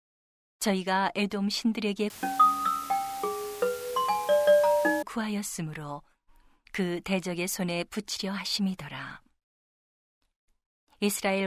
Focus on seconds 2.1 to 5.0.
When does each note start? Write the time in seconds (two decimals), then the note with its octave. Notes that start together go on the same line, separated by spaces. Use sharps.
2.23 C#4
2.39 D#6
2.65 E6
2.90 G5
3.23 G#4
3.62 B4
3.96 C6
4.08 G#5
4.29 D5
4.47 D5
4.64 A#5
4.85 D#4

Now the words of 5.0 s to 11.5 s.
구하였으므로 그 대적의 손에 붙이려 하심이더라. 이스라엘